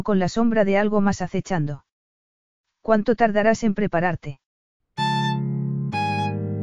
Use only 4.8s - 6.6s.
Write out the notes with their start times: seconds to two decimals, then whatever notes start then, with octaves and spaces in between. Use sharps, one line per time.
4.98 C#3 F3 G#3 A5
5.93 G#2 D#3 G3 A#3 G#5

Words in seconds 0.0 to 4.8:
con la sombra de algo más acechando. ¿Cuánto tardarás en prepararte?